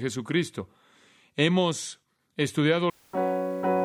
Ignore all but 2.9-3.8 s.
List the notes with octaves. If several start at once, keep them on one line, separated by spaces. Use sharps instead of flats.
F#3 C#4 F#4 B4
F#3 C#4 F#4 B4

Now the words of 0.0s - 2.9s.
Jesucristo. Hemos estudiado